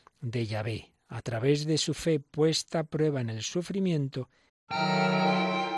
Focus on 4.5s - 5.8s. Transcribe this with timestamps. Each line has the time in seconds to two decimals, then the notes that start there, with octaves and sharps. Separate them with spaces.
4.71 D#3 F#3 E4 A4 G5 A#5 F6
5.26 F4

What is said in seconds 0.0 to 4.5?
de Yahvé. A través de su fe puesta a prueba en el sufrimiento,